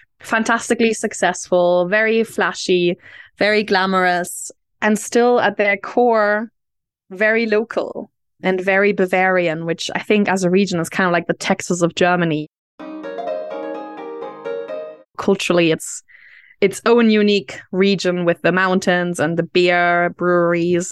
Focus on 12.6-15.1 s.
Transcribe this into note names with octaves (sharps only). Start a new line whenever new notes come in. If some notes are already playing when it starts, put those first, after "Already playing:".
G3 C#4 D#4
A#4 C#5
F5
C5 D#5
G#3 D#4 A#4 C#5
C#5
G#4 C5
G4 A#4
D#3 G#3 D#4 G#4 C5
A#4 C#5
C5 D#5